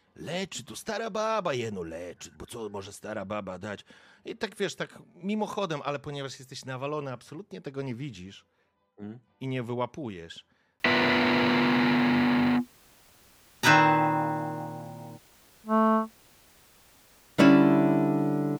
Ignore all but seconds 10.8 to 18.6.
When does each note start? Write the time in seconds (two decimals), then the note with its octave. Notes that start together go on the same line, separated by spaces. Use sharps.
10.85 B3 D4 F4 A#4 B4 E5
13.63 A#2 D#3 C4 E4 B4 A#5
15.66 A3
17.38 D3 G3 C#4 E4